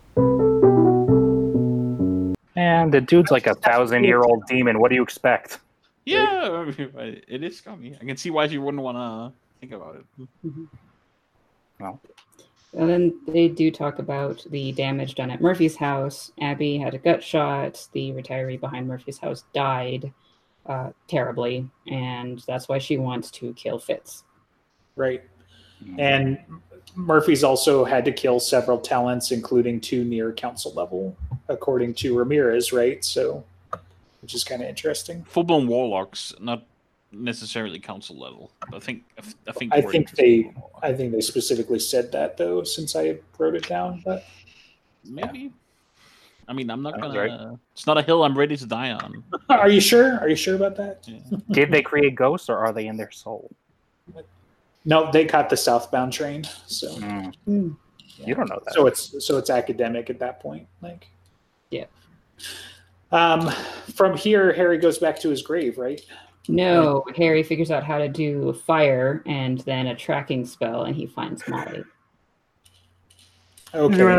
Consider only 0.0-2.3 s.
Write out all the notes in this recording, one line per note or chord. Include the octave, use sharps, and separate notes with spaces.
C2 B4
A4
B2 G4
E4
F#4
C2 A4
B2
F#2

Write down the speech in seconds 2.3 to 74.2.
And the dude's like a thousand year old demon. What do you expect? Yeah, it is scummy. I can see why she wouldn't want to think about it. Mm-hmm. And then they do talk about the damage done at Murphy's house. Abby had a gut shot. The retiree behind Murphy's house died uh, terribly, and that's why she wants to kill Fitz. Right. And Murphy's also had to kill several talents, including two near council level, according to Ramirez, right? So, which is kind of interesting. Full blown warlocks, not necessarily council level. I think I think I think they- I think they specifically said that though, since I wrote it down. But maybe. I mean, I'm not Sounds gonna. It's not a hill I'm ready to die on. are you sure? Are you sure about that? Yeah. Did they create ghosts or are they in their soul? No, they caught the southbound train, so Mm, Mm. You don't know that. so it's so it's academic at that point. Like, Yeah. Um, from here, Harry goes back to his grave, right? No, Harry figures out how to do fire and then a tracking spell, and he finds Molly. Is it where Okay.